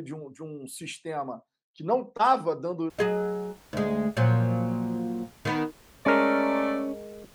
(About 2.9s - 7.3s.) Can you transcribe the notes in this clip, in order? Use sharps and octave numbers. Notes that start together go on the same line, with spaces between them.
F#3 G#4 D#5
D2 G#3
A#2 F3 F#3
D#3 B3
G#3 A3 C#4 A#4 D5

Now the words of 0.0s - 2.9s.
de um, de um sistema que não estava dando